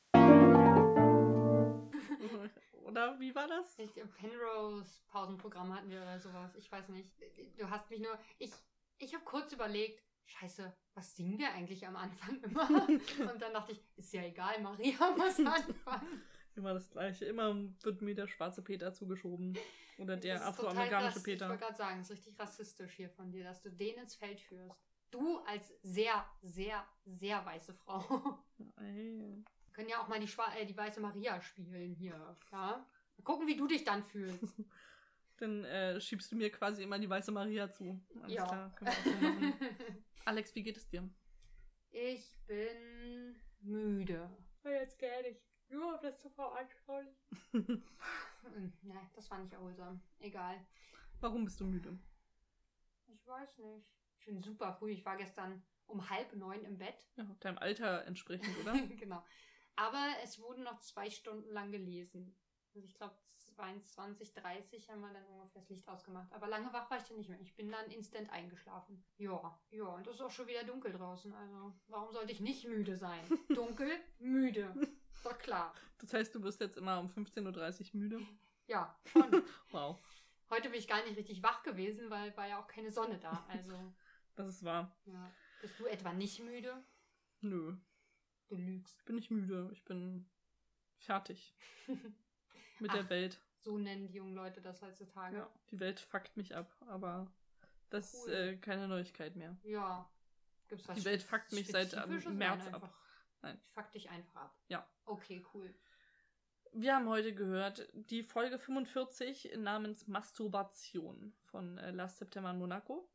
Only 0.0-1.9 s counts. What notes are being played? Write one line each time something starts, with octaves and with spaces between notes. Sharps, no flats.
G2 E3 A#3 C#4 F4 F5
D4 D5
F4 F5
A5
A#5
A4 A5
A#2 A3 D4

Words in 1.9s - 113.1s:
Oder wie war das? Ich- Penrose Pausenprogramm hatten wir oder sowas. Ich weiß nicht. Du hast mich nur. Ich, ich habe kurz überlegt, scheiße, was singen wir eigentlich am Anfang immer? Und dann dachte ich, ist ja egal, Maria muss anfangen. Immer das gleiche. Immer wird mir der schwarze Peter zugeschoben. Oder der afroamerikanische rass- Ich Peter. wollte gerade sagen, es ist richtig rassistisch hier von dir, dass du den ins Feld führst. Du als sehr, sehr, sehr weiße Frau. Ey. Wir können ja auch mal die, Schwa äh, die weiße Maria spielen hier. Ja? Mal gucken, wie du dich dann fühlst. Dann äh, schiebst du mir quasi immer die weiße Maria zu. Alles Ja. klar, können wir auch so machen. Alex, wie geht es dir? Ich bin müde. Jetzt gerne ich. Nur auf das zu veranschaulichen. Ne, das war nicht erholsam. Egal. Warum bist du müde? Ich weiß nicht. Ich bin super früh. Ich war gestern um halb neun im Bett. Ja, deinem Alter entsprechend, oder? genau. Aber es wurden noch zwei Stunden lang gelesen. Also ich glaube 22, 30 haben wir dann ungefähr das Licht ausgemacht. Aber lange wach war ich dann nicht mehr. Ich bin dann instant eingeschlafen. Ja, ja. Und es ist auch schon wieder dunkel draußen. Also warum sollte ich nicht müde sein? Dunkel, müde. Doch klar. Das heißt, du wirst jetzt immer um 15.30 Uhr müde? Ja, schon. Wow, Heute bin ich gar nicht richtig wach gewesen, weil war ja auch keine Sonne da. Also, das ist wahr. ja. Bist du etwa nicht müde? Nö, Du lügst. ich bin nicht müde. Ich bin fertig mit Ach. der Welt. So nennen die jungen Leute das heutzutage. Ja, die Welt fuckt mich ab, aber das Cool. ist äh, keine Neuigkeit mehr. Ja. Gibt's was Die Welt fuckt mich seit ähm? März Nein, ab. Nein. Ich fuck dich einfach ab. Ja. Okay, cool. Wir haben heute gehört die Folge 45 namens Masturbation von äh, Last September in Monaco.